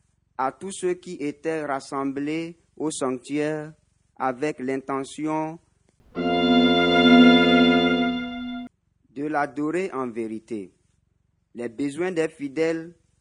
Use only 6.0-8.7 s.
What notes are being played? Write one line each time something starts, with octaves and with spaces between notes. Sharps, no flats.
F2 B3 F5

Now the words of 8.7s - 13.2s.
de l'adorer en vérité. Les besoins des fidèles